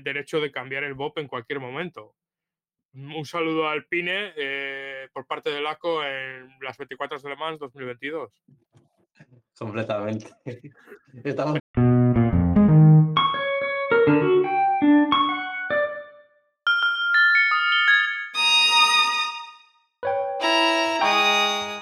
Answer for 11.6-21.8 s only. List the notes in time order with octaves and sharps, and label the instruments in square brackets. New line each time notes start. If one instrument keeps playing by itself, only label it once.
[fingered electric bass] B2
A#2
F2
G#3
D#3
[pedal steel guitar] C#6
C#5
C#5
A#4
D3
F#4
G5
D4
C#6
F#5
D5
[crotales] F6
F6
A6
C#7
D#6
G7
G#6
[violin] A#5 D#6
[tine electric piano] B4 C#5 G5
[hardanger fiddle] E4 A#5
[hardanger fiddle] G#3 D#6 [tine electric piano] G5 A#5 C#6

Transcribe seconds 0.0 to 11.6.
derecho de cambiar el BOP en cualquier momento un saludo al Pine eh, por parte de LACO en las 24 de Le Mans 2022. Completamente. Estamos